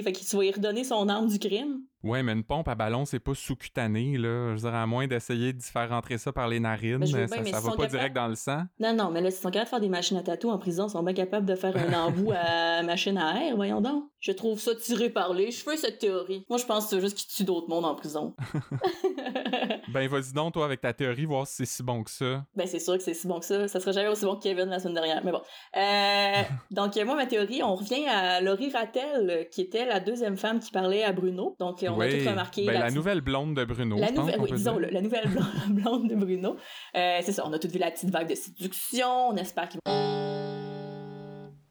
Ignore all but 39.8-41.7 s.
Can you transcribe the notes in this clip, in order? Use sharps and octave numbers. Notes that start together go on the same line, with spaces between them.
D3 G3 G#4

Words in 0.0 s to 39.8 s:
Fait que tu vas lui redonner son arme du crime. Ouais, mais une pompe à ballon, c'est pas sous-cutané, là. Je dirais, à moins d'essayer de faire rentrer ça par les narines, je veux ça, ça ils va pas direct dans le sang. Non, non, mais là, s'ils sont capables de faire des machines à tatou en prison, ils sont bien capables de faire un embout à machine à air, voyons donc. Je trouve ça tiré par les cheveux, cette théorie. Moi, je pense que c'est juste qu'ils tuent d'autres mondes en prison. Ben, vas-y donc, toi, avec ta théorie, voir si c'est si bon que ça. Ben, c'est sûr que c'est si bon que ça. Ça serait jamais aussi bon que Kevin la semaine dernière. Mais bon. Euh, donc, euh, moi, ma théorie, on revient à Laurie Rattel, qui était la deuxième femme qui parlait à Bruno. Donc, on a tout remarqué. Ben, la petite- nouvelle blonde de Bruno, la nouvelle, oui, disons-le, la nouvelle blonde, de Bruno. Euh, c'est ça, on a toutes vu la petite vague de séduction, on espère qu'ils